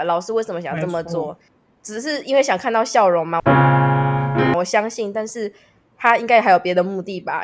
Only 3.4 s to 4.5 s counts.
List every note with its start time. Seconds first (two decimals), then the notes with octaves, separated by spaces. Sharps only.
3.46 A#2 C#3 G#3 C4
4.35 A#2 G#3 C4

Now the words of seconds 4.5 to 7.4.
我相信，但是他应该还有别的目的吧？